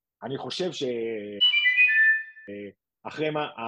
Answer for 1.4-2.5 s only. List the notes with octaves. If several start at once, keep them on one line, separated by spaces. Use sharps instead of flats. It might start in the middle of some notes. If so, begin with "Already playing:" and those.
F#7
D7
B6
D#7
A6